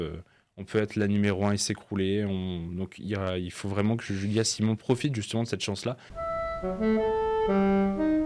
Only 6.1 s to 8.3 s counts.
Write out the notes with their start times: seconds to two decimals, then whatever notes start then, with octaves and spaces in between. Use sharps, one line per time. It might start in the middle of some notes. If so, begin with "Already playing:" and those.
6.15 E5
6.63 F#3
6.78 A3
6.99 A4
7.48 G3
7.98 D#4